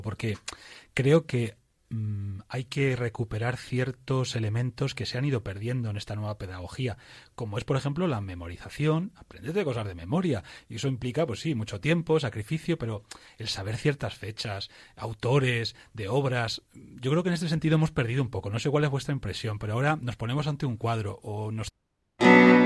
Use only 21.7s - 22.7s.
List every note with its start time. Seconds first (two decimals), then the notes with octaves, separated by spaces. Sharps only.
22.21 B2 F#3 B3 C#4 D4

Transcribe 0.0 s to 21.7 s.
porque creo que mm, hay que recuperar ciertos elementos que se han ido perdiendo en esta nueva pedagogía, como es por ejemplo la memorización, aprender de cosas de memoria, y eso implica pues sí, mucho tiempo, sacrificio, pero el saber ciertas fechas, autores, de obras, yo creo que en este sentido hemos perdido un poco, no sé cuál es vuestra impresión, pero ahora nos ponemos ante un cuadro o nos